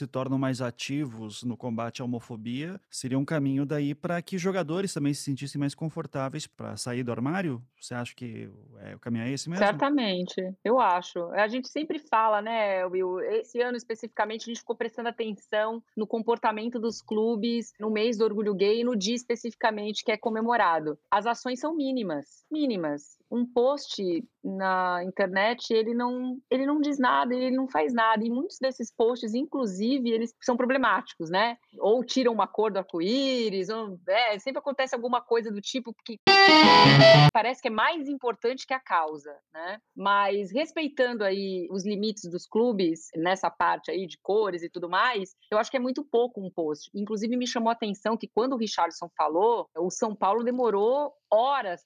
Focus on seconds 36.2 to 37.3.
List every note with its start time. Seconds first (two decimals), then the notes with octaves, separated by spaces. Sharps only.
36.28 G4
36.48 D#4
36.63 G#3 B4
36.84 D2 C#3
36.99 C#3 E5
37.14 D3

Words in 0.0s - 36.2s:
se tornam mais ativos no combate à homofobia, seria um caminho daí para que jogadores também se sentissem mais confortáveis para sair do armário? Você acha que é, o caminho é esse mesmo? Certamente, eu acho. A gente sempre fala, né, Will? Esse ano especificamente a gente ficou prestando atenção no comportamento dos clubes no mês do orgulho gay e no dia especificamente que é comemorado. As ações são mínimas, mínimas um post na internet, ele não, ele não diz nada, ele não faz nada. E muitos desses posts, inclusive, eles são problemáticos, né? Ou tiram uma cor do arco-íris, ou é, sempre acontece alguma coisa do tipo que